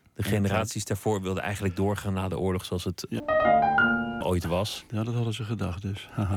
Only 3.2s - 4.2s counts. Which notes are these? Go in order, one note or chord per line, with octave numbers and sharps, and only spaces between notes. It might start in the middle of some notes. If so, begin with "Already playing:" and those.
Already playing: D4
D#5
D#5
D2 F5
G5
A#2 F6